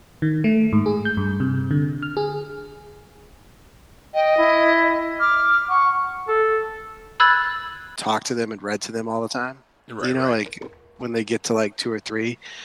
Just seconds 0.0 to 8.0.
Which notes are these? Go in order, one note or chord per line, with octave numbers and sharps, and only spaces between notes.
D#3
A3
G#2
G#4
G6
G2
C3
D3
F6
G#4
D#5 G5
E4
D6 F6
F#5 C#6
A4
B5 E6 F#6 G#6 A6